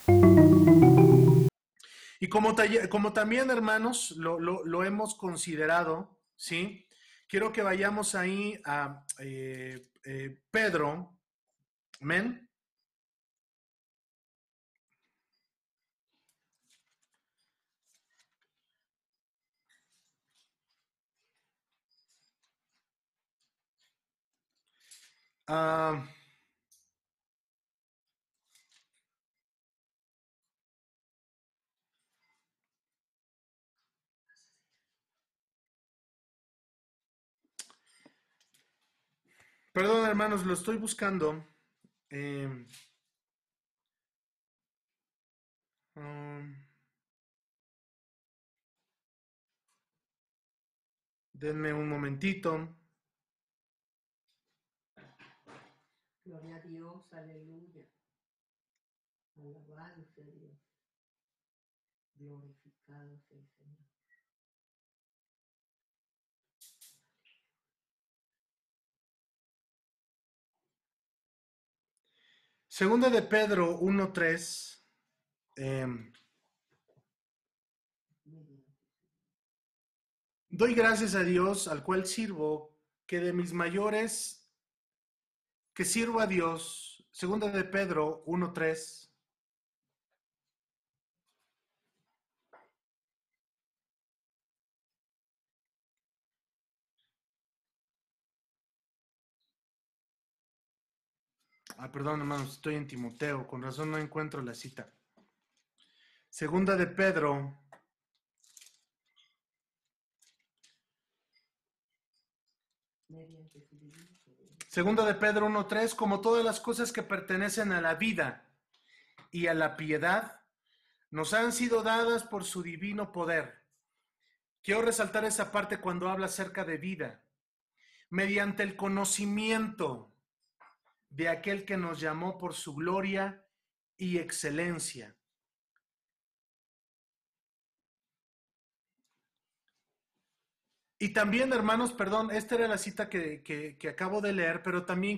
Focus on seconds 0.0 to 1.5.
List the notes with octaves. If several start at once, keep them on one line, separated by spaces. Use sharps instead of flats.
G2 F4
F#3 E4
D#3 D#4
F#3
E3 E4
C3 F#4
E3 G4
C3
D#3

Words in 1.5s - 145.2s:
Y como, como también, hermanos, lo, hemos considerado, ¿sí? Quiero que vayamos ahí a eh, eh, Pedro, amén. Ah, perdón, hermanos, lo estoy buscando. Em, um, denme un momentito. Gloria a Dios, aleluya. Alabado sea Dios. Glorificado sea el Señor. Segunda de Pedro 1.3. Eh, doy gracias a Dios al cual sirvo, que de mis mayores que sirvo a Dios, segunda de Pedro 1.3. Ah, perdón, hermanos, estoy en Timoteo, con razón no encuentro la cita. Segunda de Pedro. Segunda de Pedro 1.3, como todas las cosas que pertenecen a la vida y a la piedad, nos han sido dadas por su divino poder. Quiero resaltar esa parte cuando habla acerca de vida. Mediante el conocimiento de aquel que nos llamó por su gloria y excelencia. Y también, hermanos, perdón, esta era la cita que, que- acabo de leer, pero también